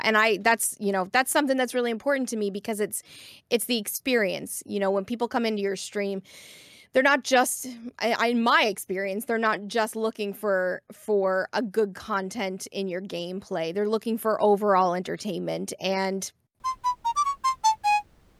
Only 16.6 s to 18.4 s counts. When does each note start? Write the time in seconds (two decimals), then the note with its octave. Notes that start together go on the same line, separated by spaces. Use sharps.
16.64 C6
16.84 B5
17.05 A#5
17.16 D6
17.25 C#6
17.44 C6
17.64 A5
17.84 G#5